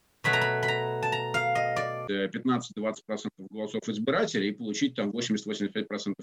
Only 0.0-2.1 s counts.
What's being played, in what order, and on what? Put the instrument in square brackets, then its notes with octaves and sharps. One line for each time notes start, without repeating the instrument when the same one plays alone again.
[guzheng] B2 F#3 A3 B5
A#5
B5
B5
A#5
A5
A#5
F5
D#5
D5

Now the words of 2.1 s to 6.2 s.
15-20% голосов избирателей и получить там 80-85%